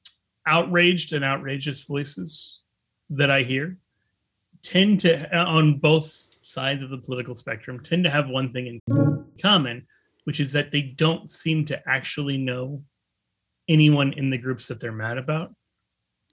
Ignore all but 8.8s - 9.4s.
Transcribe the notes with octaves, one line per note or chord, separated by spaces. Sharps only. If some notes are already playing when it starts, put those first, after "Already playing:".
A#2 D3 D#3 C#4